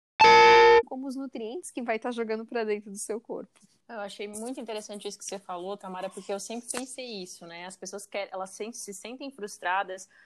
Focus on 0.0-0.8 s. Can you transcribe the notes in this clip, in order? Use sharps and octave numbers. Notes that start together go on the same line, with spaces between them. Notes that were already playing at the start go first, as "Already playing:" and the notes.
A#4 A5